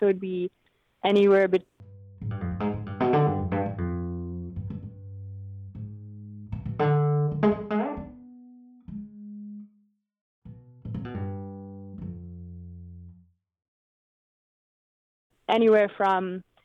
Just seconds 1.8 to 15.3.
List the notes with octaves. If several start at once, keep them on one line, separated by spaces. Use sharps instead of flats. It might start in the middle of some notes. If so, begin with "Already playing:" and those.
Already playing: G2
G#2
G2
F2
G2
G#2
G#2
G2
B2
D3
G2
F2
G2
G2
F2
G2
G2
G2
G#2
B2
B2
D3
D#3
G#3
G3
G#3
D4
B3
G#3
B2
B2
C3
B2
G2
G2
F2